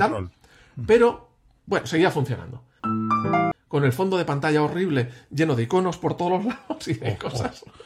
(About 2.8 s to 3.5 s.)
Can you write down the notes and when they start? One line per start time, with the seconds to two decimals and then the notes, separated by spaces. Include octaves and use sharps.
2.84 A2 E6
3.11 D6
3.24 E3 G3
3.33 F5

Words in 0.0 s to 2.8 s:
tal. Pero, bueno, seguía funcionando.